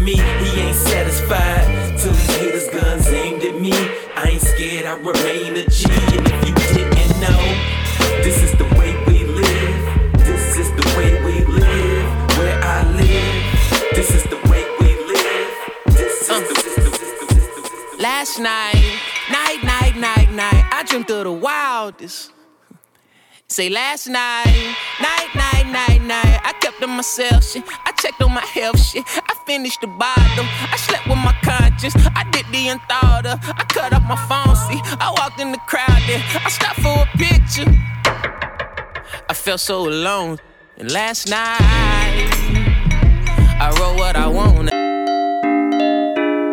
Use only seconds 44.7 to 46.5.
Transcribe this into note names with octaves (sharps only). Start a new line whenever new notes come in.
D4 G4 F5
F5
A#3 D4 G4
F5
D#5
D4 F4 G#4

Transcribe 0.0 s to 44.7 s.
me. He ain't satisfied till these haters guns aimed at me. I ain't scared. I remain a G. And if you didn't know, this is the Last night, night, night, night, night, I dreamt of the wildest. Say last night, night, night, night, night, I kept to myself shit. I checked on my health shit. I finished the bottom. I slept with my conscience. I did the unthought of. I cut off my phone. See, I walked in the crowd there. I stopped for a picture. I felt so alone. And last night, I wrote what I want